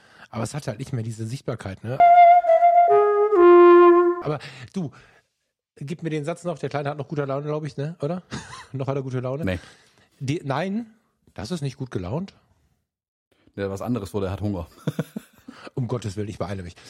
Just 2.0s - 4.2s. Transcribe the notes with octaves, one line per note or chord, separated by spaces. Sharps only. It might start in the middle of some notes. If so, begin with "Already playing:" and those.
Already playing: F5
E5
F5
F5
G#4
G#4
F4